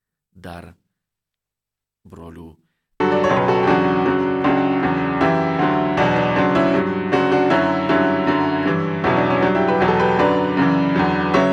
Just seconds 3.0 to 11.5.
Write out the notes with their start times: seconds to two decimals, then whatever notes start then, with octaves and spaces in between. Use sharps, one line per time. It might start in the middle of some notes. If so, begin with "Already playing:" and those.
Already playing: G2 D3 F#3 F#4 A4
3.12 D5
3.24 C#5
3.30 C#2 B2 F#3
3.36 B4
3.48 F#4 A4
3.63 G4
3.67 E2 C#3 F#3 D4 F#4
4.06 F#2 C#3 F#3
4.44 C#2 C#3 F#3 D4 F#4
4.83 E2 C#3 F#3
5.21 F#2 E3 E4 G4
5.59 D2 D3 F#3
5.97 E2 B2 F#3 D4 F#4
6.16 D4
6.36 D2 C#3 F#3 D4
6.55 C#4 E4
6.74 G2 F#3
7.12 D2 C#3 F#3 D4 F#4
7.32 D4 F#4
7.50 F#2 D3 F#3 C#4 E4
7.89 G2 D3 F#3 C#4 E4
8.27 F#2 D3 F#3
8.66 G2 E3
9.04 E2 B2 F#3 C#4 E4
9.17 D4
9.30 C#4
9.42 G2 F#3 D4
9.55 E4 G4
9.68 G4 B4
9.80 E2 B2 F#3
9.88 A4
10.00 G4 B4
10.19 F#2 D3 F#3 B4 D5
10.57 F#2 C#3 E3
10.96 E2 D3 F#3
11.34 C#3 F#3 C#5 E5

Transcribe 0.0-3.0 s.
dar brolių